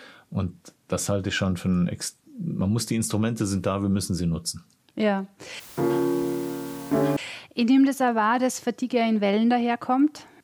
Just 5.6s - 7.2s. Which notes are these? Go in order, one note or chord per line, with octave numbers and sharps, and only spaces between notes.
C#3 F3 A#3
D3 A3 C#4 G4